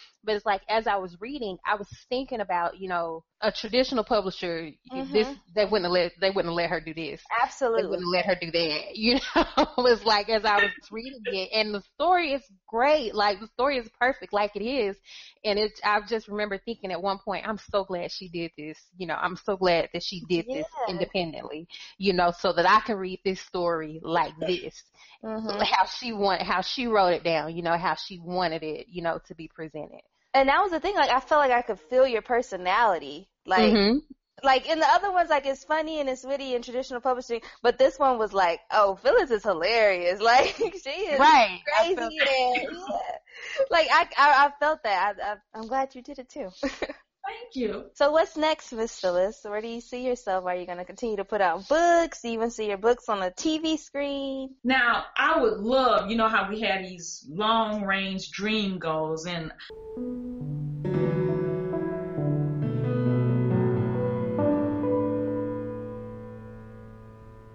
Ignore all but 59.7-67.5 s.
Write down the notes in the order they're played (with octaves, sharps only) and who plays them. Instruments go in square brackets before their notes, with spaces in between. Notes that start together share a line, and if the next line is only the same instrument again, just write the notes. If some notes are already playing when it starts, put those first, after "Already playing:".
Already playing: [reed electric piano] A4
B3
D3
[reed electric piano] D3 [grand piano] F#3
[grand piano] E3
F#3
[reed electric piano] E4
E4
D3
[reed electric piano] B2 [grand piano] A3
[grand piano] B3
[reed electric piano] B2 [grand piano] A3
[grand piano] F#3
[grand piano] A2 [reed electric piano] F#3
[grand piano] A2
[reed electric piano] B4
[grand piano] A2 [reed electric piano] D4
[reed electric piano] B4
B4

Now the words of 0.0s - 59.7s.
But it's like as I was reading, I was thinking about, you know, a traditional publisher, mm-hmm. this they wouldn't let they wouldn't let her do this. Absolutely, they wouldn't let her do that. You know, it's like as I was reading it, and the story is great. Like the story is perfect, like it is, and it, I just remember thinking at one point, I'm so glad she did this. You know, I'm so glad that she did yeah. this independently. You know, so that I can read this story like this, mm-hmm. how she wanted, how she wrote it down. You know, how she wanted it. You know, to be presented. And that was the thing, like I felt like I could feel your personality. Like mm-hmm. like in the other ones like it's funny and it's witty and traditional publishing, but this one was like, oh, Phyllis is hilarious. Like she is right. crazy and yeah. Like I, I I felt that. I, I I'm glad you did it too. Thank you. So what's next, Miss Phyllis? Where do you see yourself? Are you going to continue to put out books? Do you even see your books on the TV screen? Now, I would love, you know how we had these long range dream goals and